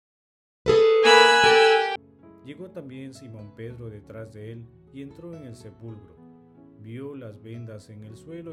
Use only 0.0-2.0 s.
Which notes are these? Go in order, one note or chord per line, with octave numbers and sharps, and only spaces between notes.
G#4 A4 B4
A#3 G#5 B5 E6 F#6
G4 A4